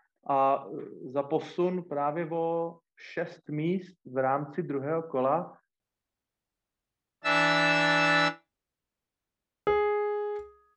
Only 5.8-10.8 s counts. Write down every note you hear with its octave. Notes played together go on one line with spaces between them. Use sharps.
E3 D4 E5 A5 E6
G#4